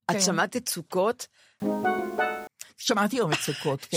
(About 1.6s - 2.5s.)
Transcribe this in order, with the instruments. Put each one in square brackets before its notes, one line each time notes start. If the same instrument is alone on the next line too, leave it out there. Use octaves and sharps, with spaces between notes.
[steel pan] G#3 C4 D#4
A3 F#4 F#5
F4
A4 D#5 F#5 A5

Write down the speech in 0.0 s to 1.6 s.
את כן. שמעת את סוכות?